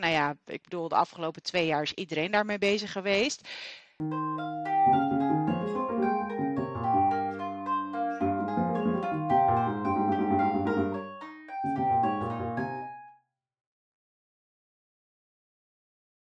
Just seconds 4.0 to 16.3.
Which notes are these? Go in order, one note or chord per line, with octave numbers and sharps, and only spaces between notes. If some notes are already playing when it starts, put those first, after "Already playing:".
Already playing: D#3
C5
F5
G4
C3
C#3 F5
C#3
G#4
D#3
F3 C#5
G#3
C4 F4
A#3
G3
G#3 G5
G#3
A#4
C#3
C3 C#5
A#2
G4
G2
A#3
F4
C5
A#3
G2 F4
G#2
G#4
F3
A#3
G#3 C#5
F3
G3
F4
D#3
C3 G4
A#2
C5
G#2
G2 G5
G#2
G2 G4
G#2
G2
G#2 F5
G2
G#2 A#4
G2
C#5
D#4
G5
C#3
C3 G4
A#2
G#2 C#5
A#2
D#4
A#2
C3 G#5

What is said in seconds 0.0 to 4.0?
Nou ja, ik bedoel, de afgelopen twee jaar is iedereen daarmee bezig geweest.